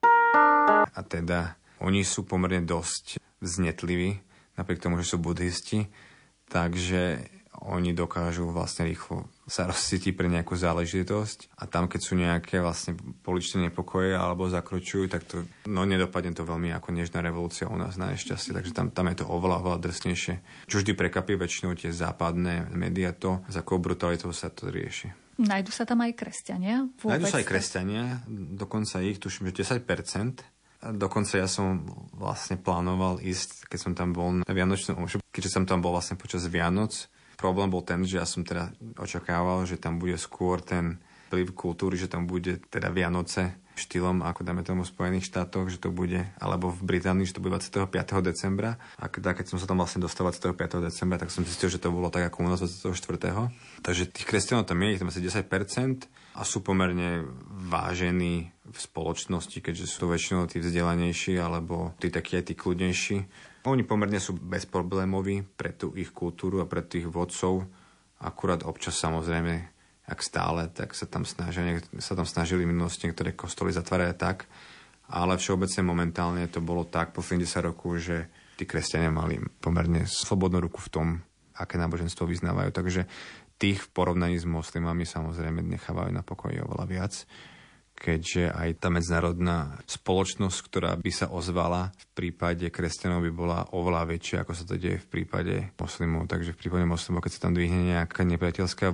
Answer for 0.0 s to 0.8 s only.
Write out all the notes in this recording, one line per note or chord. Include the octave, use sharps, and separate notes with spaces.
A#4
D4
G#3